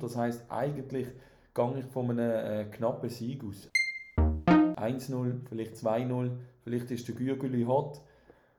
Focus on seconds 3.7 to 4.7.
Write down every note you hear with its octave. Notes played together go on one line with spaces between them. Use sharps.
C7
D#2
F3 D#4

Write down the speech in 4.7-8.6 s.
1-0, vielleicht 2-0, vielleicht ist der Gürgeli hot,